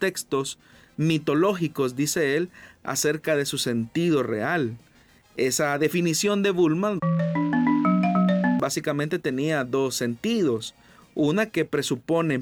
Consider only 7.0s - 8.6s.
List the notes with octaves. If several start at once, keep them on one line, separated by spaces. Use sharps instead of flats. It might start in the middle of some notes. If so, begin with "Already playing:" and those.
E3
D5
D4
B3
D4
F#3
F5
F#3
D5
B3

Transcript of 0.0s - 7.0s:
textos mitológicos, dice él, acerca de su sentido real. Esa definición de Bullman